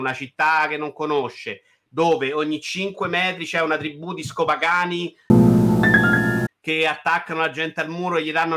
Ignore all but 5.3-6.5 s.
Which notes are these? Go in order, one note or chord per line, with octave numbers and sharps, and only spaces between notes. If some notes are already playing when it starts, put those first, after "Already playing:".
Already playing: B1 A2 F3 G#3 B3
A6
G#6
F6
G#6